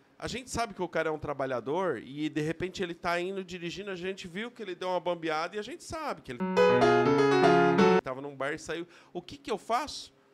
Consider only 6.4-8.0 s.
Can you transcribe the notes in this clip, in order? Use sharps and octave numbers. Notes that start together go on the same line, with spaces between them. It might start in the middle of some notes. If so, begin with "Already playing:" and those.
Already playing: F#3
G#4 B4
B2
F4 G#4
C#3 A4
G#4
F#4
F3 F4 G#4
F#3 F#4 A4